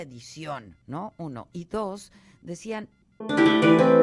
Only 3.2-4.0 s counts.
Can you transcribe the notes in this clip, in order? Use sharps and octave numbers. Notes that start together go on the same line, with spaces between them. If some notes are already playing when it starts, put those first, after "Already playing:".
Already playing: A3
D4
E4 G4
A3
E3 B4 D5
C4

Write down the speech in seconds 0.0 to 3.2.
edición, ¿no? Uno. Y dos, decían,